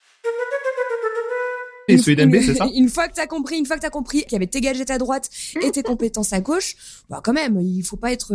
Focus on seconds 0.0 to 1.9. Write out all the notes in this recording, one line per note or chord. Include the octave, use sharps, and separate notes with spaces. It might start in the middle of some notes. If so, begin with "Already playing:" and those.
A#4
B4
C#5
C5
B4
A#4
A4
A#4
B4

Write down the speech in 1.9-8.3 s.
et Une- celui d'MB, une- c'est ça Une fois que t'as compris, une fois que t'as compris qu'il y avait tes gadgets à droite et tes compétences à gauche, bah quand même, il faut pas être.